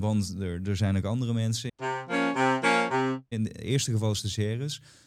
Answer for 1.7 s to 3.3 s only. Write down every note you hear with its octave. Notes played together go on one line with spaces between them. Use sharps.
C3
F3 A#3 C#4
C3
F3 A#3 C#4
C3